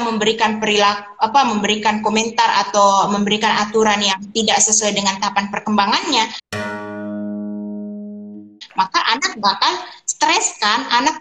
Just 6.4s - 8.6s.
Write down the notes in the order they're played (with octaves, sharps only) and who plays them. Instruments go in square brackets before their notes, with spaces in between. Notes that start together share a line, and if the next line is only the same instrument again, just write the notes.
[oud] G#2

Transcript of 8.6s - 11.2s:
maka anak bakal stres kan anak